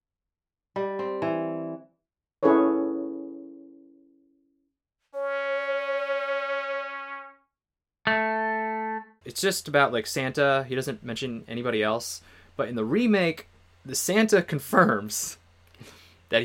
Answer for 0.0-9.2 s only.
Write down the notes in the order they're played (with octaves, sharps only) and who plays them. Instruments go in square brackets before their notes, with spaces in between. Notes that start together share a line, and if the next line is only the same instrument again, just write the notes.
[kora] G3
C4
E3
[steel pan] C#4 E4 G#4 A4 B4 C#5
[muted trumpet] C#4 [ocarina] C#5
[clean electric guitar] A3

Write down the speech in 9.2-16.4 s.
it's just about like Santa. He doesn't mention anybody else, but in the remake, the Santa confirms that